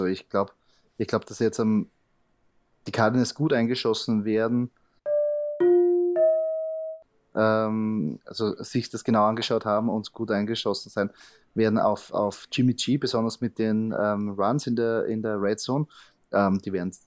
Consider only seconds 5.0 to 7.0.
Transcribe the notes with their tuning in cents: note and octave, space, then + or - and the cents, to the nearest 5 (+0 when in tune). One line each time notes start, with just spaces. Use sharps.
D5 +10
F4 +15
D#5 +45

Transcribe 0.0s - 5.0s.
Ich glaube, ich glaube, dass jetzt am, die Cardinals gut eingeschossen werden